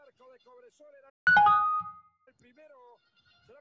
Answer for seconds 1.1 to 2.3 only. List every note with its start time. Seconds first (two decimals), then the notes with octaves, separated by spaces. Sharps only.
1.27 F#6
1.37 G#5
1.46 D#6